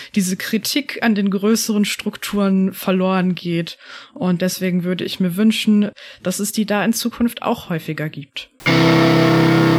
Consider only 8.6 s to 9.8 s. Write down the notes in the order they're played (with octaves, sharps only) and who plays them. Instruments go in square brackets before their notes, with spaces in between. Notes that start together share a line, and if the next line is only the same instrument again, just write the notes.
[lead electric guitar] C3 E3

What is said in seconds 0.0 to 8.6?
diese Kritik an den größeren Strukturen verloren geht. Und deswegen würde ich mir wünschen, dass es die da in Zukunft auch häufiger gibt.